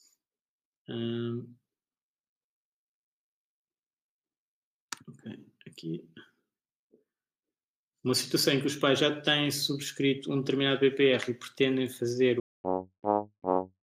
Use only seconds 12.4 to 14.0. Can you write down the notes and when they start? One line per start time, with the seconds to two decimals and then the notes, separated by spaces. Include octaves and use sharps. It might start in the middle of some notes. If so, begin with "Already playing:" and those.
12.64 F#2
13.05 G#2
13.45 F#2